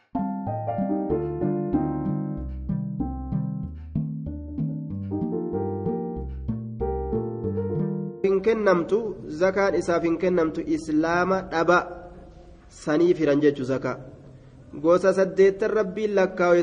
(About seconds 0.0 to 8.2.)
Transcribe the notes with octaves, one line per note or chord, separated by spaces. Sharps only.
G3 C4 F5 A5
A2 D#5 G5
D5 F5
G3 C4
D#4 G4
D2 F4 A4
D3 G3 D4 F4
D2 C4 D#4
D3 G3
C2
C3 D#3 G3
C2 C4
C3 D#3 G3
D#2
D#3 A3 C4
D#2 D4
D4
D#3 A3 C4
D4
G2
D#4 G4
F3 A#3
F4 A4
G2 G4 A#4
F3 A#3 G4 A#4
C2
A#2 A3
C2 G4 A#4
A#2 A3 F4 A4
G2 A4
A#4
F4 A4
D#3 G3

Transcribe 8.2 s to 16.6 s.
hin kennamtu zakaan isaaf hin kennamtu islaama dhaba saniif hiran jechuu zakaa. Gosa saddeettan rabbiin lakkaawe